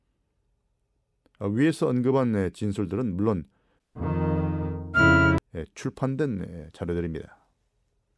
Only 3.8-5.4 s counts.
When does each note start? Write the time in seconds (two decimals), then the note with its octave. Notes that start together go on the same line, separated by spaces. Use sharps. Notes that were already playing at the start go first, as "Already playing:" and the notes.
3.96 F2 D#3
4.95 F2 C#3 E4 F6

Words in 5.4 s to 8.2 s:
출판된 자료들입니다.